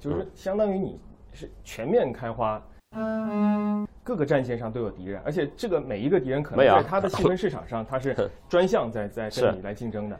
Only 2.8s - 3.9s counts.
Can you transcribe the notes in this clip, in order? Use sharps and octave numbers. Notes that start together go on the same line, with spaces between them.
A3
G#3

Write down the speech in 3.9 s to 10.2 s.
各个战线上都有敌人，而且这个每一个敌人可能在他的细分市场上，他是专项在在跟你来竞争的。